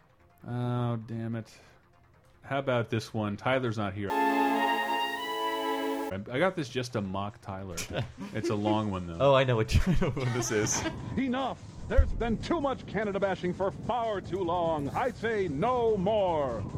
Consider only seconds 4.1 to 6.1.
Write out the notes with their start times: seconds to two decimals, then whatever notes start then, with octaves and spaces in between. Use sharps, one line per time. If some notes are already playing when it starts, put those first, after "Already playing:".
Already playing: A3 C#4 F4 G#4 A5
4.57 A#5
4.90 A#5
5.21 C#4 E4 A4 B5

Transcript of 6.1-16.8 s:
I, I got this just to mock Tyler. it's a long one though. Oh, I know what, I know what this is. Enough! There's been too much Canada bashing for far too long. I say no more.